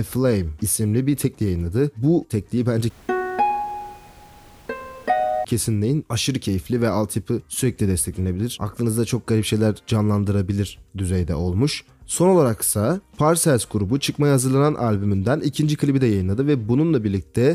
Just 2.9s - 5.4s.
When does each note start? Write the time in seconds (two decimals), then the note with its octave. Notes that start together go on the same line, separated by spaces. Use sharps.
3.09 F#4
3.39 G#5
4.69 C5
5.07 D#5 F#5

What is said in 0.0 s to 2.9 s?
Flame isimli bir tekli yayınladı. Bu tekliyi bence